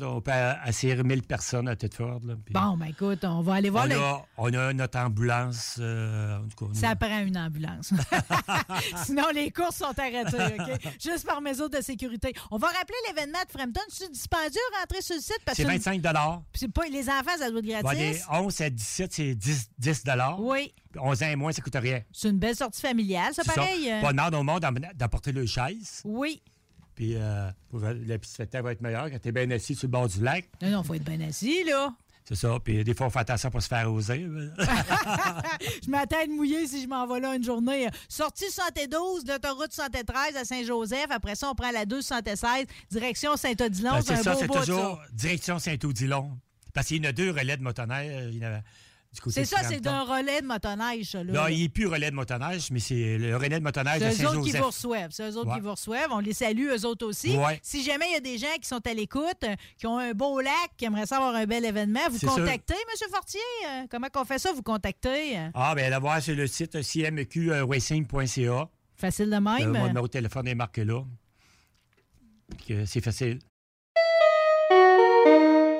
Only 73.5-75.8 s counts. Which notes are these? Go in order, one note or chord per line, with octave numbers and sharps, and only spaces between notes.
E5
D#5
F#4
A#4
D#4